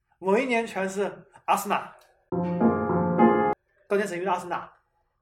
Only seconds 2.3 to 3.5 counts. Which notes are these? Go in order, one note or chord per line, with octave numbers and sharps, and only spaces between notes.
F3
A#3 F4 G#4
F3
A#3 F4 G#4